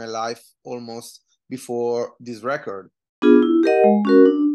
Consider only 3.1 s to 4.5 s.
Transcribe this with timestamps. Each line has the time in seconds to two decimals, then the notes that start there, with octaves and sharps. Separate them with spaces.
3.22 B3 D4 F4 G#4
3.43 E4
3.63 G4 A#4 D#5 F#5
3.84 G#3
4.05 C#4 F#4 A#4
4.26 D4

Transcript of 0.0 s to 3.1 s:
my life almost before this record.